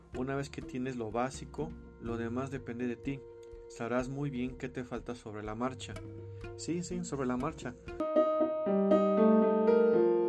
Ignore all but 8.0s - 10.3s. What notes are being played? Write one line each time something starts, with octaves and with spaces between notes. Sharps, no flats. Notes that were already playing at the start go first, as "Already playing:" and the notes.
Already playing: D#4
D#4
D#4
G3
D#4
A3
A3
A#4
F3